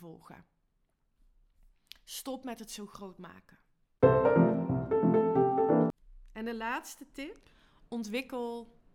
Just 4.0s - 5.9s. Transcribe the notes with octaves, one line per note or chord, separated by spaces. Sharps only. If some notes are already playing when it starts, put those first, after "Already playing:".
C2 A4 C5
A#4 D5
C3 F3 A3
C2
A4
C3 F3 A3
A4
C3 G4
A4
E3 A#3 D4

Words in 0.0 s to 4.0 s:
volgen. Stop met het zo groot maken.